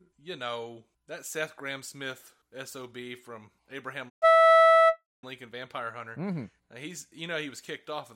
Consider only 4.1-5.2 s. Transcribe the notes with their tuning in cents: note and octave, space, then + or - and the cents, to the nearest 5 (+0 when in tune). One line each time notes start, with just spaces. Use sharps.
E5 -10